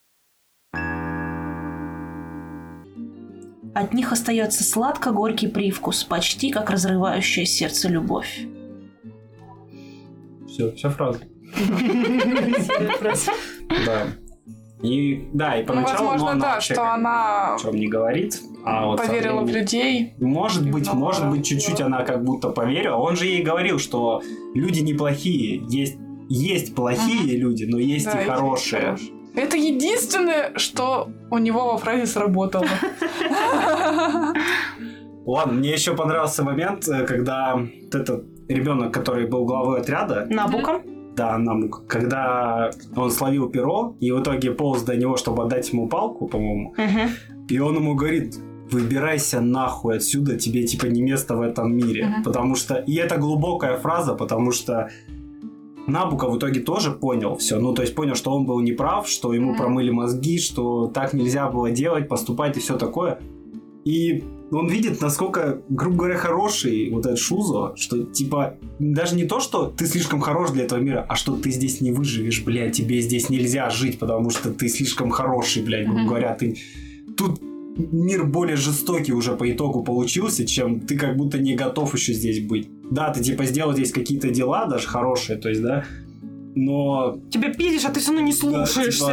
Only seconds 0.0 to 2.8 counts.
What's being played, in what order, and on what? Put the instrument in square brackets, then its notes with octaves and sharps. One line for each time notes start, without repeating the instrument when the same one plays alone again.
[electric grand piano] E2 G#6 E7 [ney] D4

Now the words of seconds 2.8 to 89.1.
от них остается сладко-горький привкус, почти как разрывающая сердце любовь. Все, вся фраза. Да. И да, и Ну, поначалу ну, возможно, она да, вообще что она о чем не говорит, а вот поверила в людей. Может быть, Ревновала. может быть, чуть-чуть она как будто поверила. Он же ей говорил, что люди неплохие, есть есть плохие люди, но есть Да, и хорошие. хорошие. Это единственное, что у него во фразе сработало. Ладно, мне еще понравился момент, э, когда этот ребенок, который был главой отряда, Набука? да, нам, когда он словил перо и в итоге полз до него, чтобы отдать ему палку, по-моему, и он ему говорит, выбирайся нахуй отсюда, тебе типа не место в этом мире. Потому что... И это глубокая фраза, потому что Набука в итоге тоже понял все. Ну, то есть понял, что он был неправ, что ему Мгм. промыли мозги, что так нельзя было делать, поступать и все такое. И он видит, насколько, грубо говоря, хороший вот этот Шузо, что, типа, даже не то, что ты слишком хорош для этого мира, а что ты здесь не выживешь, блядь, тебе здесь нельзя жить, потому что ты слишком хороший, блядь, грубо Мгм. говоря, ты... Тут мир более жестокий уже по итогу получился, чем ты как будто не готов еще здесь быть. Да, ты, типа, сделал здесь какие-то дела, даже хорошие, то есть, да, но Тебе пиздишь, а ты все равно не слушаешься.